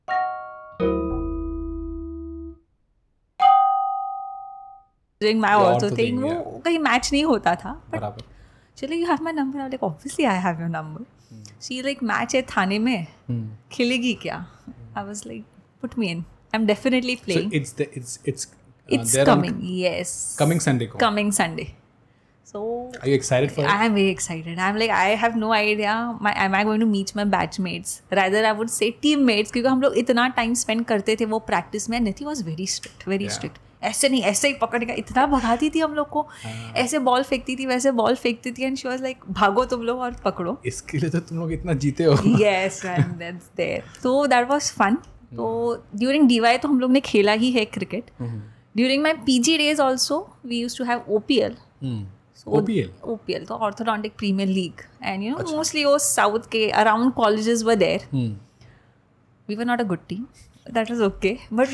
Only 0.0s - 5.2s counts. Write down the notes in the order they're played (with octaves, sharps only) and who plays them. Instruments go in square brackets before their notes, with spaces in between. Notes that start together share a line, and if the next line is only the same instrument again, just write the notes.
[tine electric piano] D#5 C#6 F6 [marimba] F#5 A#6
[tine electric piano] D2 E4 D#6 [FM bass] F#3 [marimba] A#4 C5
[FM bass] F1
[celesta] F#5 G5 D#6 F#7